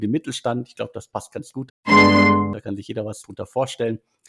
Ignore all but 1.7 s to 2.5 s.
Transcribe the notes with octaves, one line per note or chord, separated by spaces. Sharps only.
G2 D3 G#3 B3 C6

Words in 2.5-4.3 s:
Da kann sich jeder was drunter vorstellen.